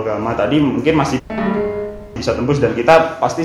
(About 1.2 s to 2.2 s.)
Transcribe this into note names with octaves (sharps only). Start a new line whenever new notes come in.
A3
G2
G3
G#3